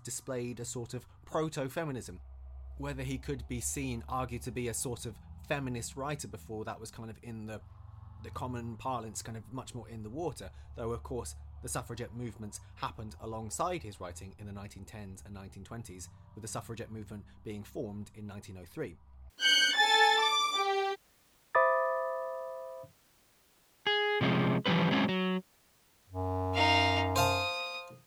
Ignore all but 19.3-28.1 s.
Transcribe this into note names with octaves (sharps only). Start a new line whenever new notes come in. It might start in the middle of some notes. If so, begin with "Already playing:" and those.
F#6 G6 C#7
A4 G#5 A6
D6
G4
C5 E5 B5 D6 D#6 A6
G#4
C3 F3 G#3 C#4
E3 F3 G3 C#4 B4
F#3 G#3 C4 C#4
F#3
F#2
D#4 F5
C5 F5 A5 D#6